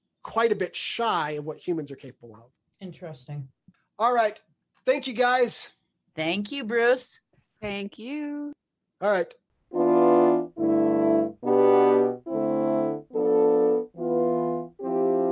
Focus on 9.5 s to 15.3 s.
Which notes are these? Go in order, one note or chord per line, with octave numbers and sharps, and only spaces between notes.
E3 B3 D4 F4
G2 D3 A3 E4
B2 B3 D4 G4
D3 A3 C4 E4
F3 B3 D4 A4
E3 B3 F4
F3 C4 E4 G4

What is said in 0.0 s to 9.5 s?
quite a bit shy of what humans are capable of Interesting. all right thank you guys Thank you, Bruce. Thank you. all right